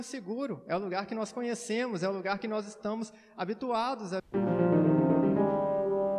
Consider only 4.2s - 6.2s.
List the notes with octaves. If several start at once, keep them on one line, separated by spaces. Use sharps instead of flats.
A#2 G3
F3
F3
D#3
C3 D#3
C#3
D#3
G3
G3 G#3
G3